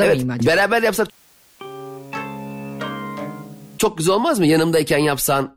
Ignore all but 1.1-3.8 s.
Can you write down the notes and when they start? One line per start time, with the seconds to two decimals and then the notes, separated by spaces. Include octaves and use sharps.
1.61 C#3 G4
2.13 C#2 G#3 C#4 A4 C5 A5
2.81 A#3 D#4 A#4 C6
3.17 D3 D#3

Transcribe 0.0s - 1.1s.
Evet, mıyım acaba? beraber yapsak